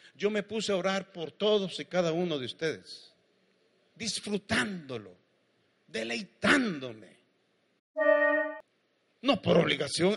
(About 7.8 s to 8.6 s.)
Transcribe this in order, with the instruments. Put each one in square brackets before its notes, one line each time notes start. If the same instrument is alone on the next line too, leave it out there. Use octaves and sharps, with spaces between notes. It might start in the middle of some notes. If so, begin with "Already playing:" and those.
[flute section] D4 D#5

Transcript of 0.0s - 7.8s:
Yo me puse a orar por todos y cada uno de ustedes, disfrutándolo, deleitándome.